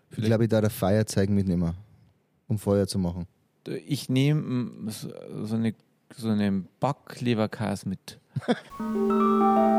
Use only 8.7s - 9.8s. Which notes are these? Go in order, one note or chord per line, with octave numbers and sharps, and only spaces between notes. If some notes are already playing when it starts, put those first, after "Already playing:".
Already playing: C#6
A3
G4
A3 E6
D6
G4
E4 G5
A3 E5